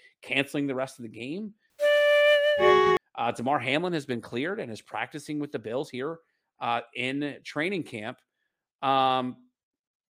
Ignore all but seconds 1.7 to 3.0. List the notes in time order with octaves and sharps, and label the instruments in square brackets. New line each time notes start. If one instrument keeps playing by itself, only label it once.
[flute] D5
[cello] F#4 G#4